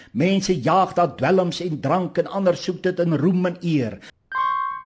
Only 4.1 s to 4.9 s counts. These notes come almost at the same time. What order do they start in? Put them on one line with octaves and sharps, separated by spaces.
G6 C6 C#6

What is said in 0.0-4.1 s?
Mense jaag daar dwelms en drank en ander soek dit in roem en eer.